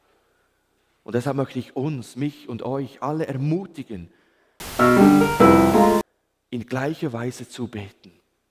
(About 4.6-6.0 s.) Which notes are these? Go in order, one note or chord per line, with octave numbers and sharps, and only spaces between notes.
B2 E6 F6
D3 G3
A#4
C2 F2 E4 B4 E6
G#3 A3 F4 A#5